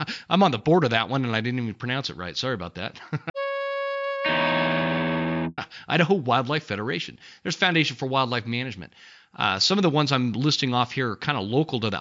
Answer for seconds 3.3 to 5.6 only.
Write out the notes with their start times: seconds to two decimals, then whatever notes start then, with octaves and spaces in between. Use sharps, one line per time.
3.35 C#5
4.26 E2 D#4